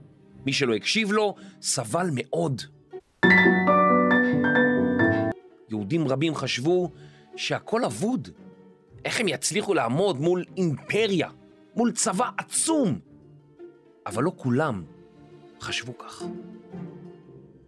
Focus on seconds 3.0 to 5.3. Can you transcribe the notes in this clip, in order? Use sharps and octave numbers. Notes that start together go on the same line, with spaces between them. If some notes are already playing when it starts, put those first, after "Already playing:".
F#3 A6
B6
A6
F#3
D4 D6
B3
B3 A6
D3
G6
B3 A6
F#2
A2 A6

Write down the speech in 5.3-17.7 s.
יהודים רבים חשבו שהכל אבוד. איך הם יצליחו לעמוד מול אימפריה, מול צבא עצום? אבל לא כולם חשבו כך.